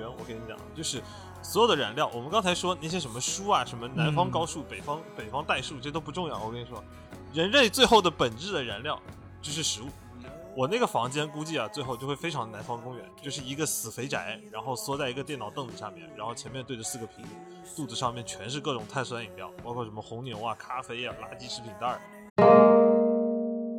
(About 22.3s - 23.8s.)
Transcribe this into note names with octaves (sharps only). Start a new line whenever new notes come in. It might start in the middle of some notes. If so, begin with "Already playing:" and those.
G#3 A#3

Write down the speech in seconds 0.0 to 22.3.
我跟你讲，就是所有的燃料，我们刚才说那些什么书啊，什么南方高数、北方北方代数，这都不重要。我跟你说，人类最后的本质的燃料就是食物。我那个房间估计啊，最后就会非常南方公园，就是一个死肥宅，然后缩在一个电脑凳子下面，然后前面对着四个屏幕，肚子上面全是各种碳酸饮料，包括什么红牛啊、咖啡啊、垃圾食品袋儿，